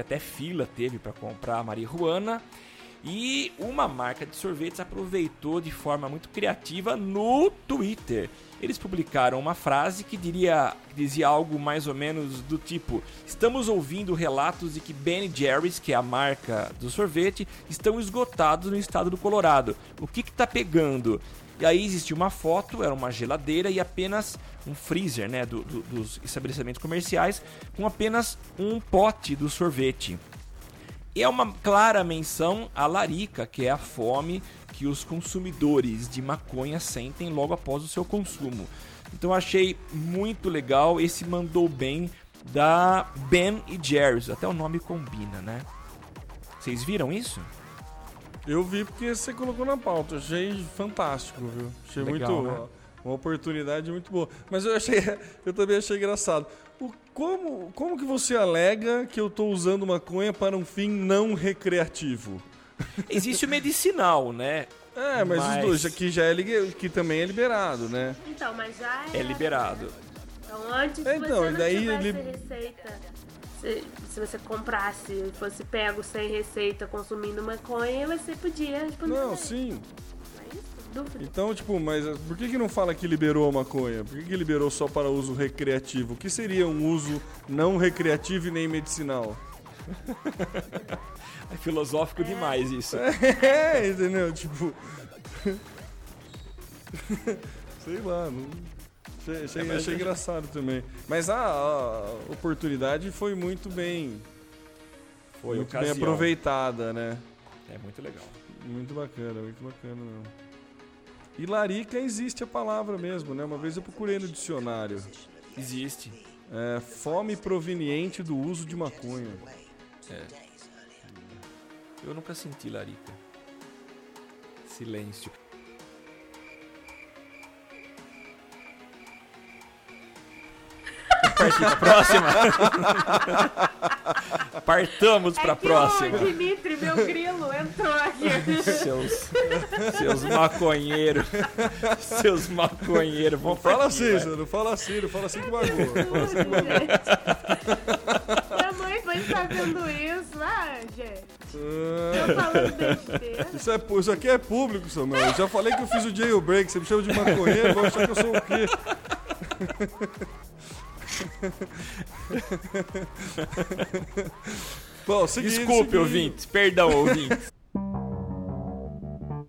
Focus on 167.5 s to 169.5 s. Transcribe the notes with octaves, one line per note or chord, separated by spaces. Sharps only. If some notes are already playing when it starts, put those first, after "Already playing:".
C2 G3
C2
F#2
F#2
C2
C2
D2
D2
D2
D3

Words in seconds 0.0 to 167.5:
até fila teve para comprar a marihuana. E uma marca de sorvetes aproveitou de forma muito criativa no Twitter. Eles publicaram uma frase que diria, que dizia algo mais ou menos do tipo: Estamos ouvindo relatos de que Ben Jerry's, que é a marca do sorvete, estão esgotados no estado do Colorado. O que está pegando? E aí existia uma foto, era uma geladeira e apenas um freezer, né, do- do- dos estabelecimentos comerciais, com apenas um pote do sorvete. E é uma clara menção à larica, que é a fome que os consumidores de maconha sentem logo após o seu consumo. Então eu achei muito legal esse mandou bem da Ben e Jerry's, até o nome combina, né? Vocês viram isso? Eu vi porque você colocou na pauta, achei fantástico, viu? Achei Legal, muito. né? Uma oportunidade muito boa. Mas eu achei. Eu também achei engraçado. Como, como que você alega que eu tô usando maconha para um fim não recreativo? Existe o medicinal, né? É, mas, Mas- os dois aqui já é que também é liberado, né? Então, mas já É liberado. Então, antes, É, se então, você não daí tivesse ele- receita, se, se você comprasse fosse pego sem receita consumindo maconha, você podia responder. Não, sim. É? Dúvida. Então, tipo, mas por que, que não fala que liberou a maconha? Por que, que liberou só para uso recreativo? O que seria um uso não recreativo e nem medicinal? É filosófico demais isso. É, entendeu? Tipo. Sei lá, não... achei, achei- mas- achei engraçado também. Mas a, a oportunidade foi muito bem, Foi muito bem aproveitada, né? É muito legal. Muito bacana, muito bacana mesmo. E larica existe a palavra mesmo, né? Uma vez eu procurei no dicionário. Existe. É, fome proveniente do uso de maconha. Eu nunca senti larica. Silêncio. Partir próxima. Partamos pra é que próxima. o Dimitri, meu grilo, entrou aqui. Seus, maconheiros. Seus maconheiros. Vão Fala partir, assim, não fala assim, não fala assim que magoa. Fala assim que. Minha mãe foi estar vendo isso. Ah, gente. Eu falando besteira. Isso, é, isso aqui é público, Samuel. Eu já falei que eu fiz o jailbreak. Você me chama de maconheiro, vai achar que eu sou o quê? Bom, seguinte, Desculpe, seguinte. ouvintes. Perdão, ouvintes.